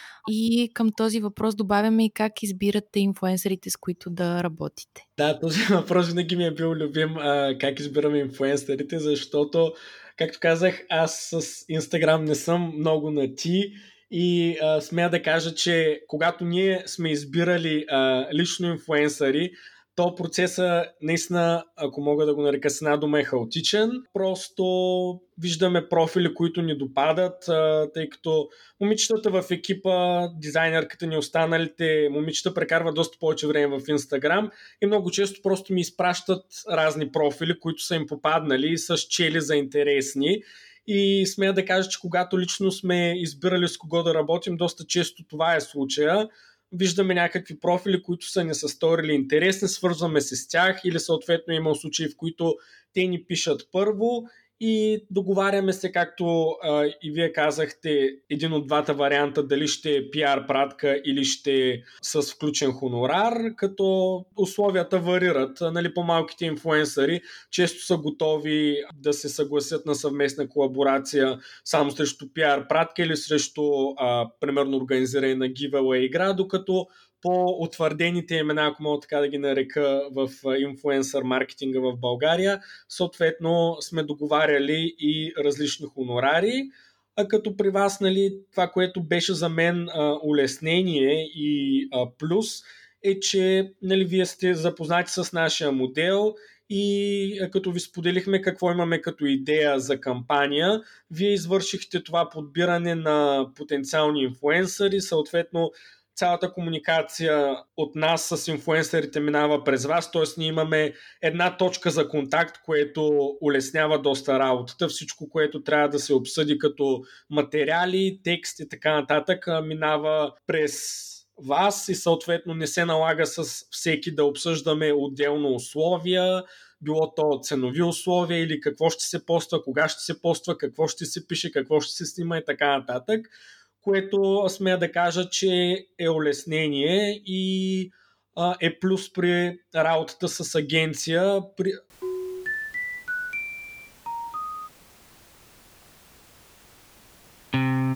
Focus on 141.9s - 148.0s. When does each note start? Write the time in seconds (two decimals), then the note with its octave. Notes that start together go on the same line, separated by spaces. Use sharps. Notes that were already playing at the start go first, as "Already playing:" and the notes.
142.02 F#4
142.46 A6
142.74 B6
143.08 F#6
143.33 D7
144.06 A#5
144.34 D#6
147.54 C3